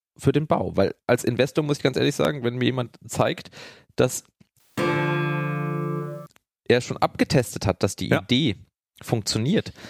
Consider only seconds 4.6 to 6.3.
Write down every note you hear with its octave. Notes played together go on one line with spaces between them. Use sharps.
D3 F3